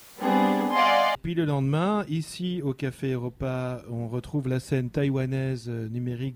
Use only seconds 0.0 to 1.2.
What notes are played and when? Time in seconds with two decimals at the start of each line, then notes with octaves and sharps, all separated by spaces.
0.18 G3 B3 C4 D4 G#4
0.72 D5 D#5 F5 F#5 G#5 C6